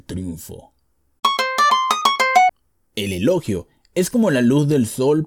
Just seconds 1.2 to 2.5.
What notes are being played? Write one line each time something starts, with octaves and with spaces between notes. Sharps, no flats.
C#6
C5
D5
C6
D#6
C#6
C5
F#5